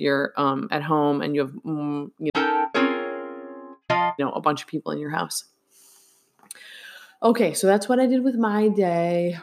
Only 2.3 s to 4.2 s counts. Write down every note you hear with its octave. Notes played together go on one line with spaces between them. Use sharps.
C#4 D#4 A4 A#4 G5 A5
C4 C#4 F4 G#4 A#4 C#5
F3 F4 D#5 F5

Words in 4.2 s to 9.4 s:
know, a bunch of people in your house. Okay, so that's what I did with my day.